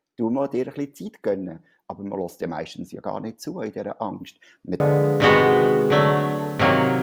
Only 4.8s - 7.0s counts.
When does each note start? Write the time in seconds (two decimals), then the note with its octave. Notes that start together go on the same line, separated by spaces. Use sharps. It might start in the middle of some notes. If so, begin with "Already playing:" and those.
Already playing: D3 F3 G#3 B3
5.20 C3 D#3 G#3 B3 F#4
5.90 D3 F#3 A3
6.59 C3 D#3 F#3 A#3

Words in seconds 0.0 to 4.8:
du mal dir ein bisschen Zeit gönnen. Aber man lässt ja meistens ja gar nicht zu in dieser Angst. Man